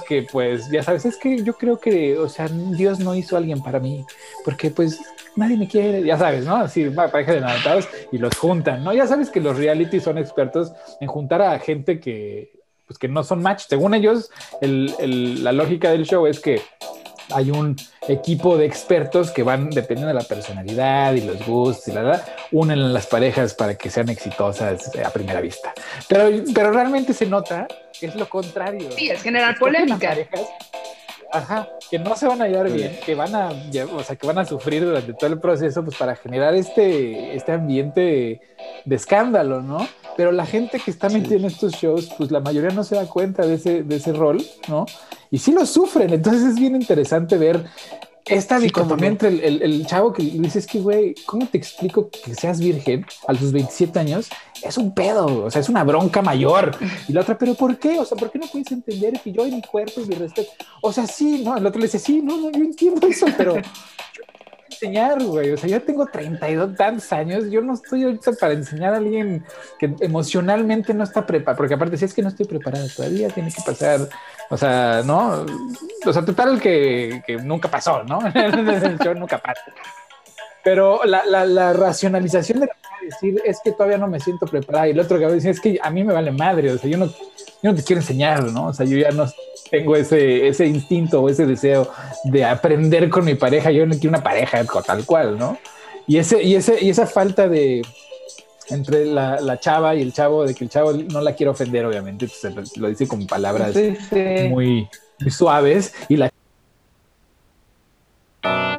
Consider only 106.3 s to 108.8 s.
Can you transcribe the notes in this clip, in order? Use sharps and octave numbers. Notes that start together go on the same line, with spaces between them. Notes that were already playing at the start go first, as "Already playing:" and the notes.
F#2 B2 D4 E5